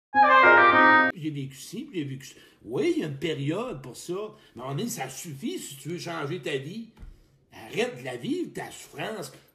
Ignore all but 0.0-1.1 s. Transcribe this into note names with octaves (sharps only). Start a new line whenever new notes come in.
C4 G#5
D5
C5
F4 G#4 A#4 D#5
G4
C4 D#4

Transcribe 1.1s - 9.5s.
Puis j'ai vécu ci, puis j'ai vécu ça. Oui, il y a une période pour ça. Mais moment donné, ça suffit si tu veux changer ta vie. Arrête de la vivre, ta souffrance.